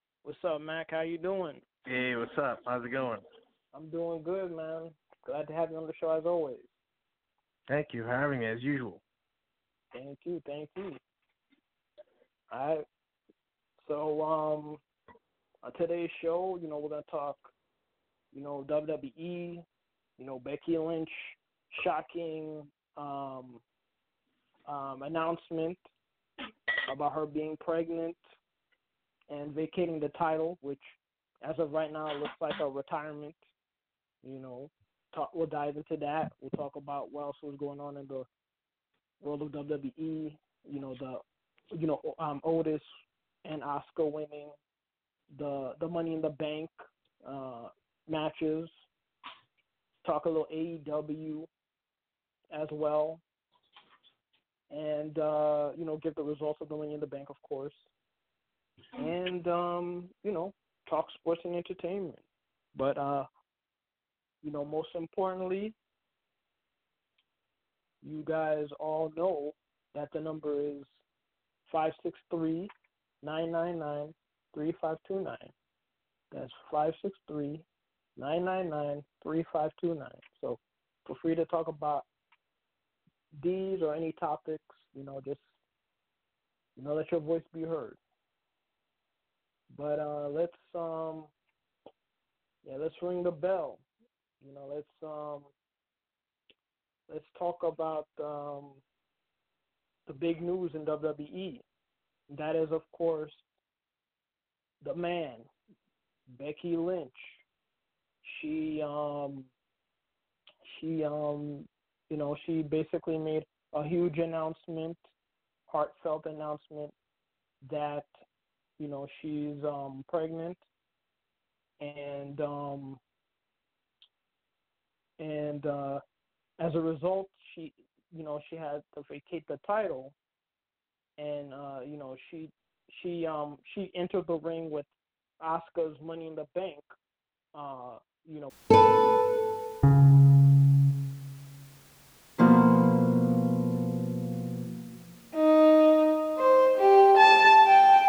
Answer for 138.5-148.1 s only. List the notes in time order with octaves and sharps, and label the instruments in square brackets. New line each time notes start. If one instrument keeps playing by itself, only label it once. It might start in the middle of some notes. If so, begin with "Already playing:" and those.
[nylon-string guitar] A4 B4
[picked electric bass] C#3
[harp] B2 F3 A#3 E4
[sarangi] D#4
C5
G4
A5
G5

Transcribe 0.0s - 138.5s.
What's up, Mac? How you doing? Hey, what's up? How's it going? I'm doing good, man. Glad to have you on the show as always. Thank you for having me as usual. Thank you, thank you. All right. So, um, on today's show, you know, we're gonna talk, you know, WWE, you know, Becky Lynch, shocking um, um, announcement about her being pregnant and vacating the title, which, as of right now, looks like a retirement. You know, talk, we'll dive into that. We'll talk about what else was going on in the world of WWE. You know, the, you know, um, Otis and Asuka winning the the Money in the Bank uh, matches. Talk a little AEW as well, and uh, you know, give the results of the Money in the Bank, of course, and um, you know, talk sports and entertainment. But uh, you know, most importantly, you guys all know that the number is five six three nine nine nine three five two nine. That's five six three nine nine nine three five two nine. So feel free to talk about these or any topics, you know, just you know, let your voice be heard. But uh let's um yeah, let's ring the bell. You know, let's um let's talk about um the big news in WWE. That is of course the man, Becky Lynch. She um she um you know, she basically made a huge announcement, heartfelt announcement that, you know, she's um pregnant. And um and uh as a result she you know, she had to vacate the title. And uh, you know, she she um she entered the ring with Asuka's Money in the Bank uh, you know,